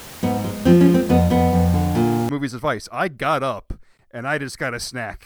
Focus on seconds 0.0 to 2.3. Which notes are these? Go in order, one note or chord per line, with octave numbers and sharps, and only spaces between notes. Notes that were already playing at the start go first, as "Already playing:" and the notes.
G#2 B3
G#3
F3 C4
C#4
G#3
C4
F2 B3
F2 B3
F2
D3
A#2